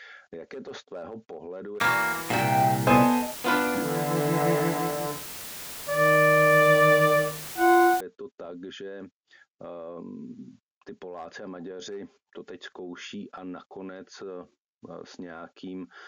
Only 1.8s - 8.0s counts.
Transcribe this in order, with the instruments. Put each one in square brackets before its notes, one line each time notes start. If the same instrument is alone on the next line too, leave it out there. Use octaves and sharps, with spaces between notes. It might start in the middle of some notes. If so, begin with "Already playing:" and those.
[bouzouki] E3 F#4 [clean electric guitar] A#3
[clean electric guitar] C2 F#2 A#2 [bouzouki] F#4 E5 G5
[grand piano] B3 C5 G#5 [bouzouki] A4 D#5 A5
[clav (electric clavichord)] B3 F4 B4 [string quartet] D4
[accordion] D3 [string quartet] E3
[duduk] D#3 [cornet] D5
[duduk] F4 [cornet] F#5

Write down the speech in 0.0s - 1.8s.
Jak je to z tvého pohledu?